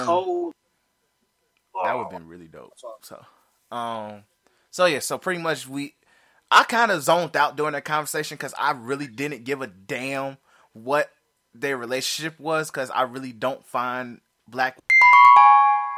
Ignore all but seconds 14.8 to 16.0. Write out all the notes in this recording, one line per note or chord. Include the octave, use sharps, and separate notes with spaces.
C7
B5
C#6
C#6
G#5